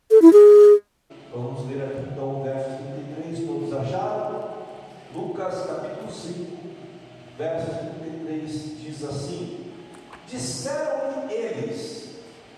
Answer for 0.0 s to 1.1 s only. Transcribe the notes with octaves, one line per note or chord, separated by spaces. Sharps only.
A4
E4
G#4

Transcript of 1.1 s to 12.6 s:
Vamos ler aqui então o verso 33. Todos acharam? Lucas capítulo 5, verso 33 diz assim: Disseram eles,